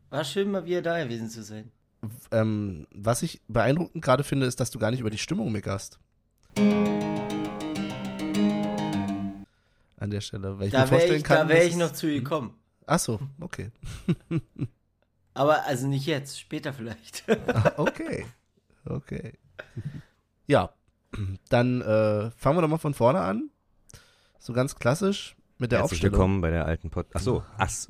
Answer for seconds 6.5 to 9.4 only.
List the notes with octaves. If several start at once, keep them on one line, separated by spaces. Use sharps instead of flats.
C3 G#3
F2
D#3
D#3
C3
D#3
F2
D#3
D#3 G3
C3
C3
D#3
D#3 G#3
D#3
F2
D#3
G2
G2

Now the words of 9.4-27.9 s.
An der Stelle. Weil ich mir Da wäre vorstellen ich, kann, da wär dass ich noch zu gekommen. Ach so, okay. Aber also nicht jetzt, später vielleicht. Ah, Okay. Okay. Ja, dann äh, fangen wir doch mal von vorne an. So ganz klassisch mit der Herzlich Aufstellung. willkommen bei der alten Pod. Ach so, ach,